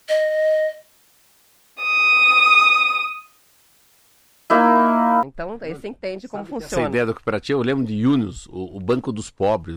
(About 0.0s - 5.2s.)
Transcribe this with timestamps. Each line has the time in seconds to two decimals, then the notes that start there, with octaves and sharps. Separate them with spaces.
0.09 D#5
1.82 D#6
4.50 A#3 D#4 E4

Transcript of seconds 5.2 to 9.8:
Então, você entende como funciona. Essa ideia da cooperativa, eu lembro de Yunus, o, o Banco dos Pobres.